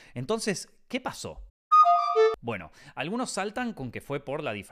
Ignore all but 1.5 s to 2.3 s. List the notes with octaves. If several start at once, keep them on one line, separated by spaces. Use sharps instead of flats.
D#6
F5
D6
A4